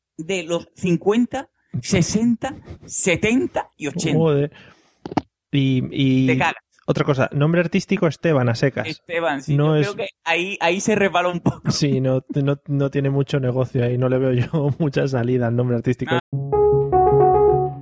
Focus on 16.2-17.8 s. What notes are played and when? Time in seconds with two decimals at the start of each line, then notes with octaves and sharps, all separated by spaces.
16.33 C#3
16.53 C#2 G#4
16.72 C#3
16.93 C#2 F#4
17.06 G#4
17.12 C#3
17.20 F#4
17.32 C#2 G#4
17.48 C#3 F#4